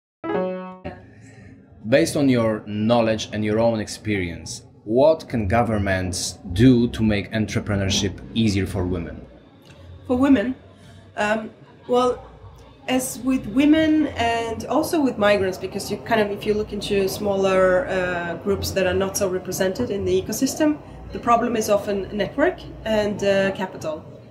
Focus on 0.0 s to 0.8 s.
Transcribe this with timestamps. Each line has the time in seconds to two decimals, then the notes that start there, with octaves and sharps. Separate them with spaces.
0.24 E4
0.29 G#4
0.34 F#3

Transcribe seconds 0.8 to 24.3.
yeah. Based on your knowledge and your own experience, what can governments do to make entrepreneurship easier for women? For women, um, well, as with women and also with migrants, because you kind of, if you look into smaller uh, groups that are not so represented in the ecosystem, the problem is often network and uh, capital.